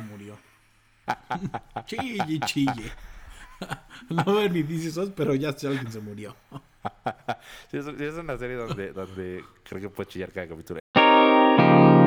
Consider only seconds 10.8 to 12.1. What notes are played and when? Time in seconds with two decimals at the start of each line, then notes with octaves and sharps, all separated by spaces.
10.96 C4 D#4 G4 A#4 C#5
11.58 C#3 F3 A#3 D#4 G4